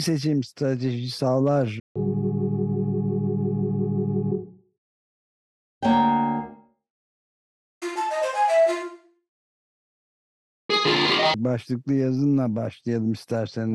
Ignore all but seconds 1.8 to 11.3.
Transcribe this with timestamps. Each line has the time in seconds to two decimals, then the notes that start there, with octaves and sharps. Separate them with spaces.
1.96 A2 D3 F#3 G3 F#4 G#4
5.82 D2 A#3 C#5 F#5 G5
7.82 F4
7.97 A5
8.10 D#5
8.23 C5
8.35 G#5
8.49 E5
8.68 F4
10.70 G#4
10.85 D3 F4
11.07 F4 G4
11.19 D#5 G5